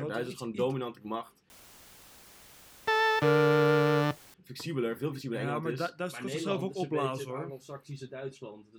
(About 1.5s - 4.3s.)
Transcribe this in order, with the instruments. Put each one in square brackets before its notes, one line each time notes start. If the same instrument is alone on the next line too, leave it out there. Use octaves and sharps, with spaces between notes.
[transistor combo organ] A4
[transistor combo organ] D3 [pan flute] A#4